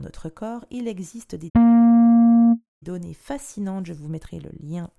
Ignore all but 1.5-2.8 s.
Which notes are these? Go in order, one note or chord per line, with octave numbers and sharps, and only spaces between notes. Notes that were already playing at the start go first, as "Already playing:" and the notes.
A#3